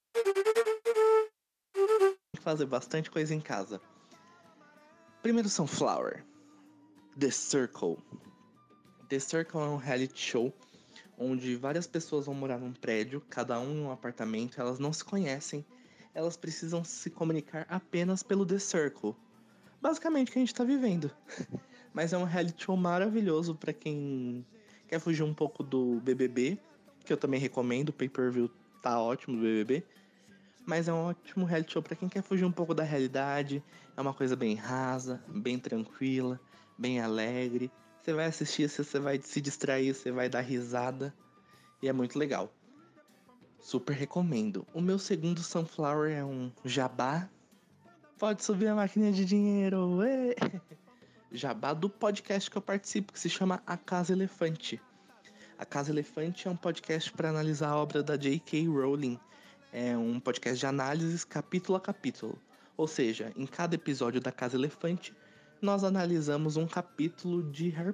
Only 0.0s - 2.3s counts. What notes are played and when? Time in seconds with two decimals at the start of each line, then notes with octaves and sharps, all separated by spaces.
0.15 A#4
0.25 G4
0.35 G4
0.45 A4
0.56 A#4
0.66 A4
0.86 A#4
0.95 A4
1.76 G4
1.88 A4
1.99 G4